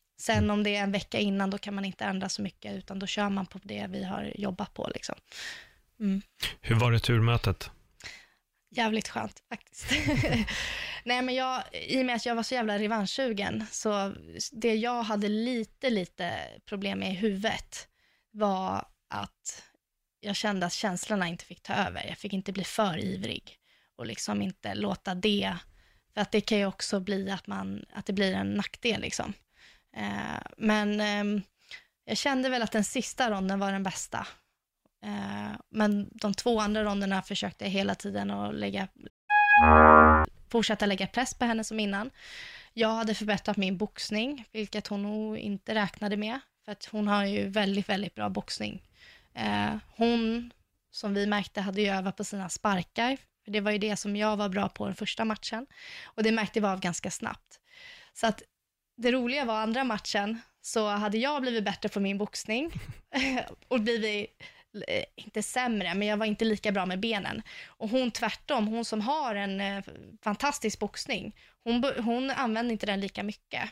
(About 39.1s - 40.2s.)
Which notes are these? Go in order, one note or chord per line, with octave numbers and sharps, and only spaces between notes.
G#5
D#2